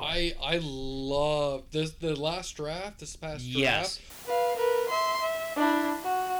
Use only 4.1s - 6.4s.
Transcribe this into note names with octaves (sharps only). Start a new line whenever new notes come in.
B4 F5
A#4 B4
E5 C6
E5
D4 E4
F#4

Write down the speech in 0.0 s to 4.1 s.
I I love this the last draft this past draft. Yes.